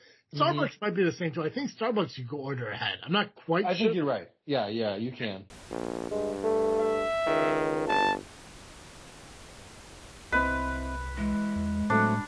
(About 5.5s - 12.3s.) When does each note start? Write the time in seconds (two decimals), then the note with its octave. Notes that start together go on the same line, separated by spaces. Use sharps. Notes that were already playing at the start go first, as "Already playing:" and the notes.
5.71 A#1
6.11 G2 G#3
6.43 A3
6.80 E5
7.27 C#2 D#3
7.88 G1 A5
10.32 C2 C4 E4 B4 D#5
11.17 E3 G#3
11.56 E2
11.90 A2 F#3 A3 C4 D4